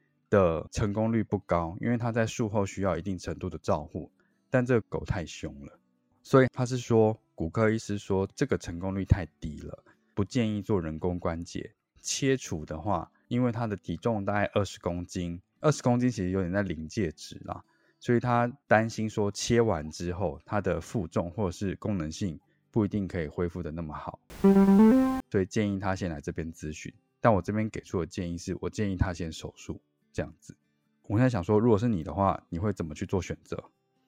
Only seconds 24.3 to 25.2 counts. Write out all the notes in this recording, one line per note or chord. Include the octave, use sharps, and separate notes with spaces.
G3
G3
G3
A3
C4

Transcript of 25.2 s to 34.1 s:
所以建议他先来这边咨询，但我这边给出的建议是我建议他先手术这样子。我现在想说，如果是你的话，你会怎么去做选择？